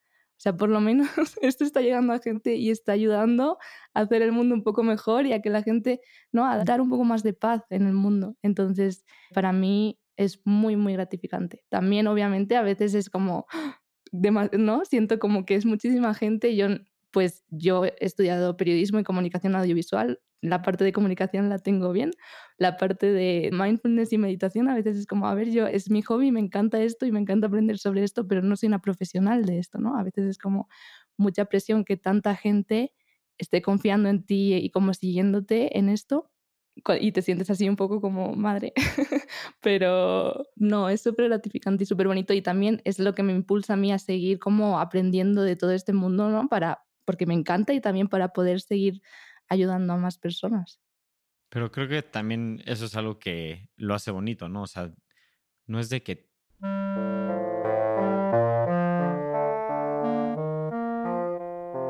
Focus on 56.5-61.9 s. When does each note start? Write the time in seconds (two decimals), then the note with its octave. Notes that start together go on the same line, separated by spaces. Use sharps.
56.61 G3
56.95 A2
57.28 F3
57.63 A2
57.96 G3
58.32 A#2
58.66 F3
58.99 D3
59.33 A3
59.68 D3
60.01 A#3
60.36 D#3
60.71 A#3
61.04 F3
61.38 F3
61.73 C3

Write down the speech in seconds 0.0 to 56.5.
o sea, por lo menos esto está llegando a gente y está ayudando a hacer el mundo un poco mejor y a que la gente, ¿no? A dar un poco más de paz en el mundo. Entonces, para mí es muy, muy gratificante. También, obviamente, a veces es como, ¿no? Siento como que es muchísima gente y yo pues yo he estudiado periodismo y comunicación audiovisual. La parte de comunicación la tengo bien. La parte de mindfulness y meditación a veces es como, a ver, yo es mi hobby, me encanta esto y me encanta aprender sobre esto, pero no soy una profesional de esto, ¿no? A veces es como mucha presión que tanta gente esté confiando en ti y como siguiéndote en esto y te sientes así un poco como madre. Pero no, es súper gratificante y súper bonito y también es lo que me impulsa a mí a seguir como aprendiendo de todo este mundo, ¿no? Para porque me encanta y también para poder seguir ayudando a más personas. Pero creo que también eso es algo que lo hace bonito, ¿no? O sea, no es de que